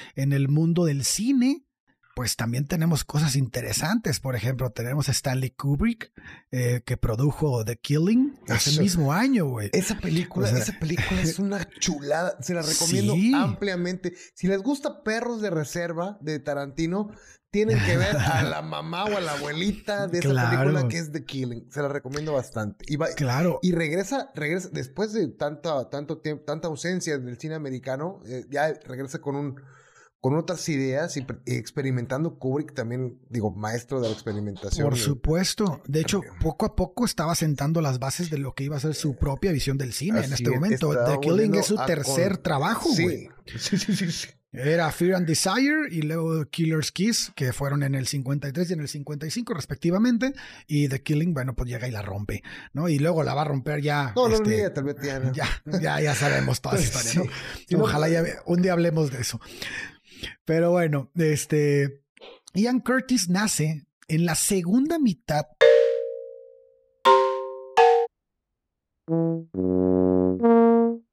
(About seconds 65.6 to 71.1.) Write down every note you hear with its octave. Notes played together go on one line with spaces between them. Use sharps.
A#4 C5 D5
G4 C5 A#5 C6
A#4 F#5 G5 A5
E3
F#2
A#3